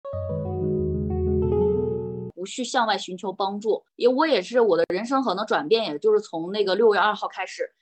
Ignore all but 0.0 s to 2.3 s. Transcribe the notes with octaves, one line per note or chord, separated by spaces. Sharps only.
C#5
F#2 D#5
D#3 G#3 B4
F#2 F#4
D#3 G#3
E2
C#3 G#3
E2 F#4
C#3 G#3
B2 A4
G#4
F#3 A4
B2
F#3